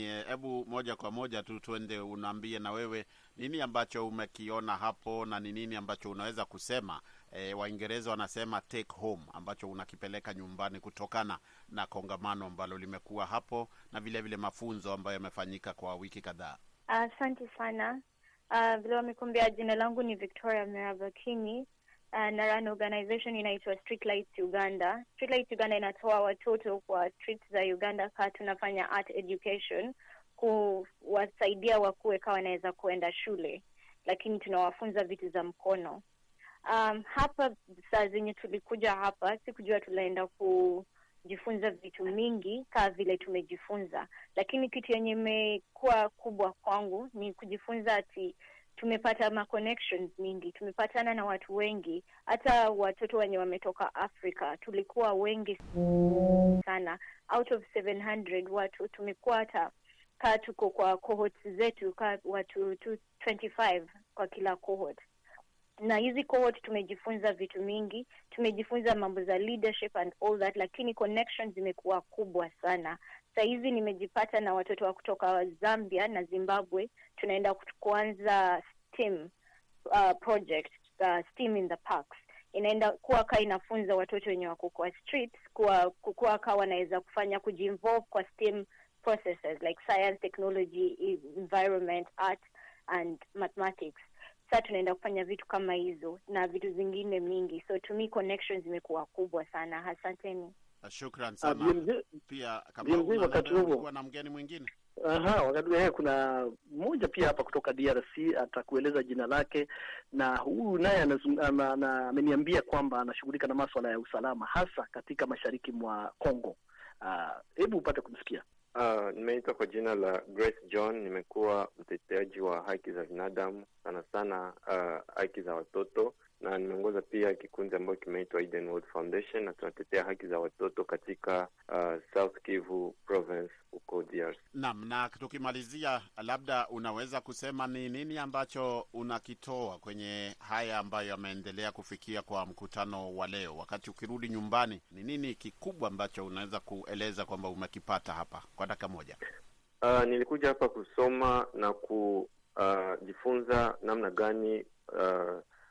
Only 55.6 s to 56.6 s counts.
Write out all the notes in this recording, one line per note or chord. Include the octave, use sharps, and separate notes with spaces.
F3
F#3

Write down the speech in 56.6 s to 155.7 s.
sana, out of 700 watu tumekuwa hata kaa tuko kwa cohorts zetu kaa watu 25 kwa kila cohort. Na hizi cohort tumejifunza vitu mingi tumejifunza mambo za leadership and all that lakini connections zimekuwa kubwa sana. Sahizi nimejipata na watoto wa kutoka zambia na zimbabwe tunaenda kuanza steam uh, project uh, steam in the parks. Inaenda kuwa kaa inafunza watoto wenye wako kwa streets kuwa kuwa kaa wanaweza kufanya kujiinvolve kwa steam processes like science technology environment art and mathematics. Sa tunaenda kufanya vitu kama hizo na vitu zingine mingi. So to me connections zimekuwa kubwa sana. Asanteni. Shukran Ah, sana. Pia kama wakati huo. na mgeni mwingine Aha, wakati wewe kuna mmoja pia hapa kutoka DRC atakueleza jina lake, na huyu naye ameniambia kwamba anashughulika na maswala ya usalama hasa katika mashariki mwa Kongo. Hebu Hebu upate kumsikia. Uh, nimeitwa kwa jina la Grace John. Nimekuwa mteteaji wa haki za binadamu sana sana uh, haki za watoto na nimeongoza pia kikundi ambayo kimeitwa Eden World Foundation na tunatetea haki za watoto katika uh, South Kivu province huko DRC. Naam, na tukimalizia, labda unaweza kusema ni nini ambacho unakitoa kwenye haya ambayo yameendelea kufikia kwa mkutano wa leo? Wakati ukirudi nyumbani, ni nini kikubwa ambacho unaweza kueleza kwamba umekipata hapa kwa dakika moja? Uh, nilikuja hapa kusoma na kujifunza namna gani uh,